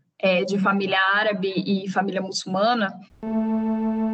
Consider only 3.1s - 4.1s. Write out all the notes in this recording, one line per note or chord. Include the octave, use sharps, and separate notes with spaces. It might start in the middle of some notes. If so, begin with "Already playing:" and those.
A3